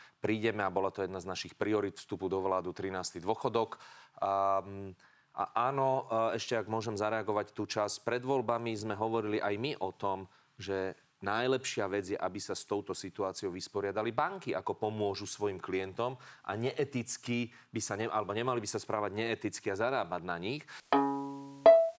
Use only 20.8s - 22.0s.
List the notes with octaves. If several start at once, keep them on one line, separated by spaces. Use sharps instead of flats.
C#3
E5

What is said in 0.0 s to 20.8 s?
prídeme a bola to jedna z našich priorit vstupu do vládu 13. dôchodok. Um, a áno, ešte ak môžem zareagovať tú čas, pred voľbami sme hovorili aj my o tom, že najlepšia vec je, aby sa s touto situáciou vysporiadali banky, ako pomôžu svojim klientom a neeticky by sa, ne, alebo nemali by sa správať neeticky a zarábať na nich,